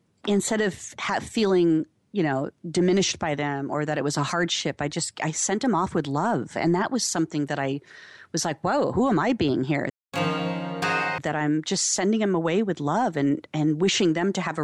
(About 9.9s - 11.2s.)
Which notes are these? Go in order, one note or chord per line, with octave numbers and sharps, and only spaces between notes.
D#3 F3 C#4
F#3 F#4 G#4 C5 D#5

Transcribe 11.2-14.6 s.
That I'm just sending them away with love and, and wishing them to have a